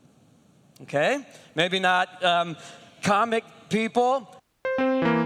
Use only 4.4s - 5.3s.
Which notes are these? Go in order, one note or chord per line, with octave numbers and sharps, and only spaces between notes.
C5
C4 C5
E3 A#3